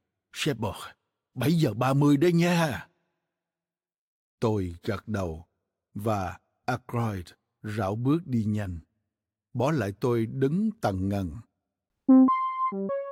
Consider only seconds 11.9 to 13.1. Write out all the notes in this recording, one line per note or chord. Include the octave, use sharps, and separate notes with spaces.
C4
C6
G3
C#5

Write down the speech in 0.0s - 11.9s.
Shepard, 7 giờ 30 đấy nha. Tôi gật đầu và Ackroyd rảo bước đi nhanh. Bỏ lại tôi đứng tầng ngần.